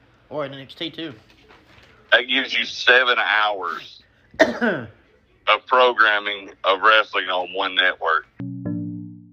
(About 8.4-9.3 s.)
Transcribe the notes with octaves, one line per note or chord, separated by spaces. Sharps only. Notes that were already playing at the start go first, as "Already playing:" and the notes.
Already playing: B2 F#3 C#4
A2 F3 A#3 D4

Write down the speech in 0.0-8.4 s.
Or in NXT too. That gives you seven hours of programming of wrestling on one network.